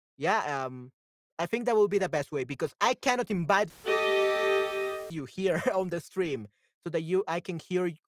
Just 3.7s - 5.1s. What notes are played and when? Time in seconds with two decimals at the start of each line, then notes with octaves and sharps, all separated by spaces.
3.86 G4 A4 D#5